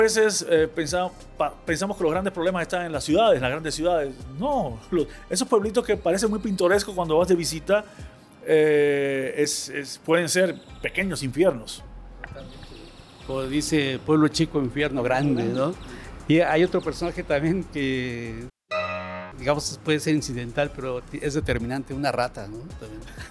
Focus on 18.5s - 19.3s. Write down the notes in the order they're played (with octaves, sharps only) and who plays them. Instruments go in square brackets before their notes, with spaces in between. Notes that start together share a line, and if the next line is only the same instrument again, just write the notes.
[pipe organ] F#2 [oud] D#5 [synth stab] D#6 E6 B6